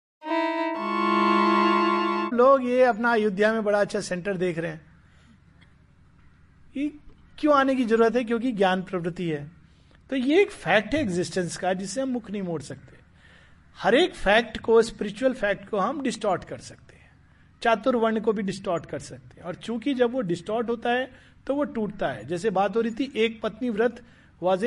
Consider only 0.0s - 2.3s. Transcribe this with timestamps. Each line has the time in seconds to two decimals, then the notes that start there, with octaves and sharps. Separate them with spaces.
0.24 D#4 E4
0.78 G#3 E4 F4 A5 C#6